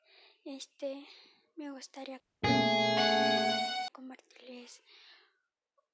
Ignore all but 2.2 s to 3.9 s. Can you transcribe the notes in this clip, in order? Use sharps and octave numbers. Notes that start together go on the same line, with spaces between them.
B2 A3 A#3 C#4 G#4
F#5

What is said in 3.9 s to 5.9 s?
compartirles